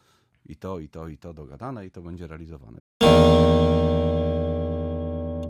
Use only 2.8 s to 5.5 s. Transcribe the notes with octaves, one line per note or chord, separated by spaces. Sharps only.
E2 D#3 A#3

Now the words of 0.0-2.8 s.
i to, i to, i to dogadane i to będzie realizowane.